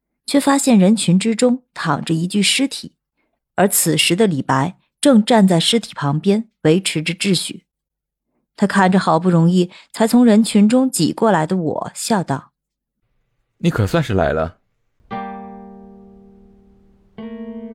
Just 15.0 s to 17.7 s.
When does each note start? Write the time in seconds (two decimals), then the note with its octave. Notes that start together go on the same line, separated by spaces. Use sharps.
15.11 G3 A#3 G4
17.18 A3 A#3